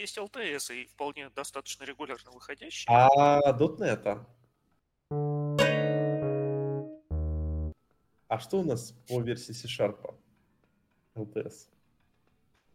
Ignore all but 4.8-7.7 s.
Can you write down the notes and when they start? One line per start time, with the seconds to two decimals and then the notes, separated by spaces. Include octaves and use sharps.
5.11 D3
5.59 D#4 B4 C#5
6.22 C#3
7.11 D#2